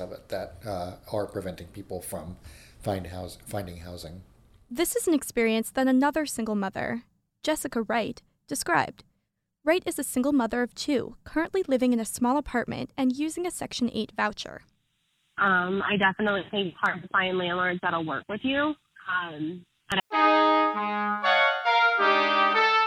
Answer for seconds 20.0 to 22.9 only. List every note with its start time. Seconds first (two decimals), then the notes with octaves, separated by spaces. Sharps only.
20.13 D#4 G#4
20.75 G#3
21.24 C#5 D#5 F5 F#5 A5 C#6
21.65 A#4 F5
21.99 G#3 D4 D#4 G4
22.54 A4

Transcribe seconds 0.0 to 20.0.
of it that uh, are preventing people from find house, finding housing. This is an experience that another single mother, Jessica Wright, described. Wright is a single mother of two, currently living in a small apartment and using a Section 8 voucher. Um, I definitely think it's hard to find landlords that'll work with you. Um, and